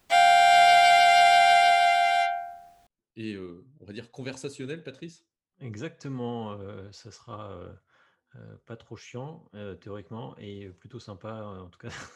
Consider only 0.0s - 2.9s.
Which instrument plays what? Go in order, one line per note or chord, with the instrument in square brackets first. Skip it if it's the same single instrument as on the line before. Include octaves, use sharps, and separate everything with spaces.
[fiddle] F5 G5